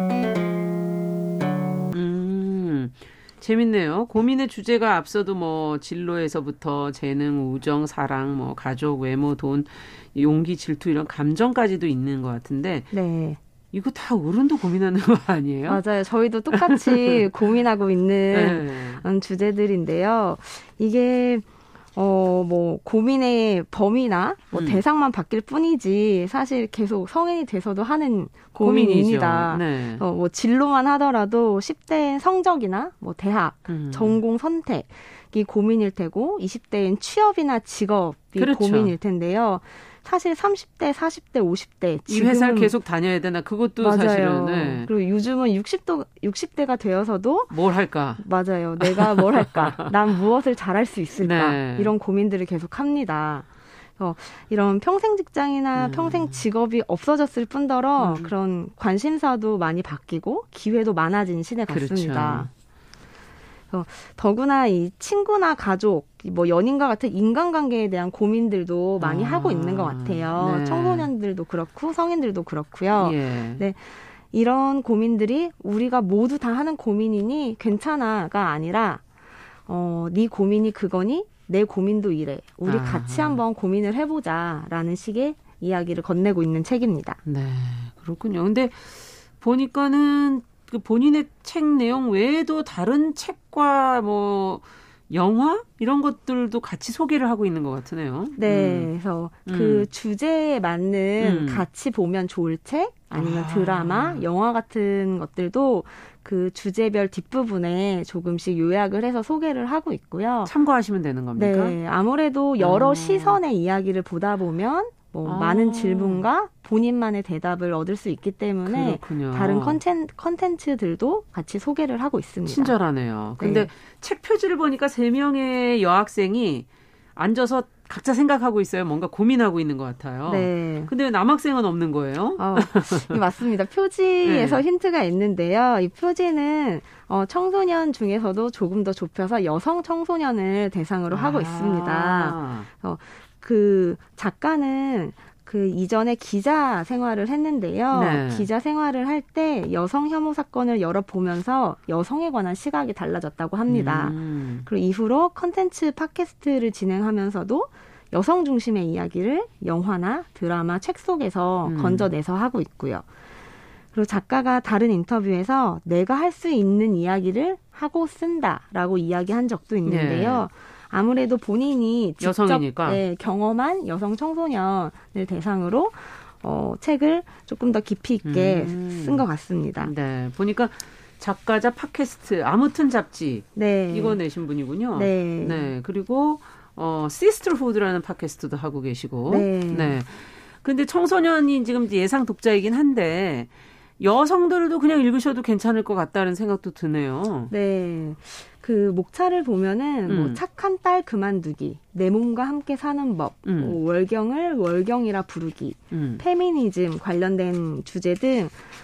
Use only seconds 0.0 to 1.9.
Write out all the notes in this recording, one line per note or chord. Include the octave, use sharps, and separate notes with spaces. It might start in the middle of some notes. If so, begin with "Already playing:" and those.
Already playing: F#3
B3
A3
F3 G#3
D3 F#3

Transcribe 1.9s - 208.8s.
음. 재밌네요. 고민의 주제가 앞서도 뭐 진로에서부터 재능, 우정, 사랑, 뭐 가족, 외모, 돈, 용기, 질투 이런 감정까지도 있는 것 같은데. 네. 이거 다 어른도 고민하는 거 아니에요? 맞아요. 저희도 똑같이 고민하고 있는 네. 주제들인데요. 이게 어, 뭐, 고민의 범위나 뭐 음. 대상만 바뀔 뿐이지, 사실 계속 성인이 돼서도 하는 고민입니다. 네. 어, 뭐, 진로만 하더라도 10대엔 성적이나 뭐, 대학, 음. 전공 선택이 고민일 테고, 20대엔 취업이나 직업이 그렇죠. 고민일 텐데요. 사실 30대, 40대, 50대 이 회사를 계속 다녀야 되나 그것도 맞아요. 사실은 네. 그리고 요즘은 60도 60대가 되어서도 뭘 할까? 맞아요. 내가 뭘 할까? 난 무엇을 잘할 수 있을까? 네. 이런 고민들을 계속 합니다. 어, 이런 평생 직장이나 음. 평생 직업이 없어졌을 뿐더러 음. 그런 관심사도 많이 바뀌고 기회도 많아진 시대 같습니다. 그렇죠. 어, 더구나 이 친구나 가족, 뭐 연인과 같은 인간관계에 대한 고민들도 많이 아, 하고 있는 것 같아요. 네. 청소년들도 그렇고 성인들도 그렇고요. 예. 네. 이런 고민들이 우리가 모두 다 하는 고민이니 괜찮아가 아니라 어, 네 고민이 그거니 내 고민도 이래. 우리 아. 같이 한번 고민을 해보자라는 식의 이야기를 건네고 있는 책입니다. 네, 그렇군요. 근데 보니까는 그 본인의 책 내용 외에도 다른 책과 뭐 영화 이런 것들도 같이 소개를 하고 있는 것 같으네요. 네, 음. 그래서 그 음. 주제에 맞는 음. 같이 보면 좋을 책 아니면 아. 드라마, 영화 같은 것들도 그 주제별 뒷부분에 조금씩 요약을 해서 소개를 하고 있고요. 참고하시면 되는 겁니까? 네, 아무래도 여러 아. 시선의 이야기를 보다 보면 뭐 아. 많은 질문과 본인만의 대답을 얻을 수 있기 때문에 그렇군요. 다른 컨텐, 컨텐츠들도 같이 소개를 하고 있습니다. 친절하네요. 근데 네. 책 표지를 보니까 세 명의 여학생이 앉아서 각자 생각하고 있어요. 뭔가 고민하고 있는 것 같아요. 네. 근데 왜 남학생은 없는 거예요? 어, 맞습니다. 표지에서 네. 힌트가 있는데요. 이 표지는 어, 청소년 중에서도 조금 더 좁혀서 여성 청소년을 대상으로 아. 하고 있습니다. 어, 그 작가는 그 이전에 기자 생활을 했는데요. 네. 기자 생활을 할 때 여성 혐오 사건을 여러 보면서 여성에 관한 시각이 달라졌다고 합니다. 음. 그리고 이후로 컨텐츠 팟캐스트를 진행하면서도 여성 중심의 이야기를 영화나 드라마, 책 속에서 음. 건져내서 하고 있고요. 그리고 작가가 다른 인터뷰에서 내가 할 수 있는 이야기를 하고 쓴다라고 이야기한 적도 있는데요. 네. 아무래도 본인이 직접 여성이니까. 네, 경험한 여성 청소년을 대상으로 어, 책을 조금 더 깊이 있게 음. 쓴것 같습니다. 네, 보니까 작가자 팟캐스트 아무튼 잡지 네. 이거 내신 분이군요. 네. 네. 그리고 어 시스터후드라는 팟캐스트도 하고 계시고. 네. 네. 근데 청소년이 지금 예상 독자이긴 한데 여성들도 그냥 읽으셔도 괜찮을 것 같다는 생각도 드네요. 네. 그 목차를 보면은 뭐 음. 뭐 착한 딸 그만두기, 내 몸과 함께 사는 법, 음. 뭐 월경을 월경이라 부르기, 음. 페미니즘 관련된 주제 등